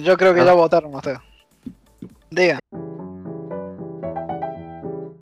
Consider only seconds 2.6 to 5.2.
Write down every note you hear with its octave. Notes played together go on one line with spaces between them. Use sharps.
C#3 E3 G3
F#2
C#3 E3 G3
F#2 B4 D5
C#3 E3 G3
E2 C#5 E5
E5 G5
C#3 E3 G3 D5 F#5
E5 G5
E2
C#3 E3 G3